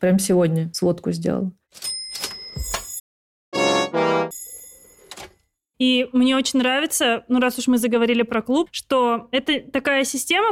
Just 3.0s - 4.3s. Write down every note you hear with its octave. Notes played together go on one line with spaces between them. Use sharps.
C#2 G#2 F#3 D4 F4 C#5
E3 G3 G#3 A#3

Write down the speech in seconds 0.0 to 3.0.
Прям сегодня сводку сделала.